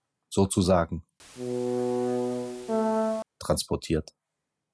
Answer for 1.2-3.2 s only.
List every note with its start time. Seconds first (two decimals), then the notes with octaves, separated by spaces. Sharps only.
1.37 B2
2.69 A3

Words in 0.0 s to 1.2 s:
sozusagen